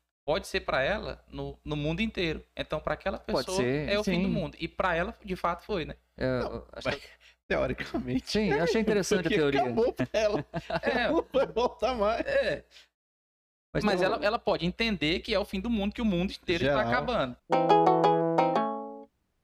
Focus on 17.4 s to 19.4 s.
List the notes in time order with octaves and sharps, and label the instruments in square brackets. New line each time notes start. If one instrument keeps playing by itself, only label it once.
[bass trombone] E3 [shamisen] C4 D#4
[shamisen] E4 G#4
F#4 A4
E4 G#4
C4 D#4
A3 C#4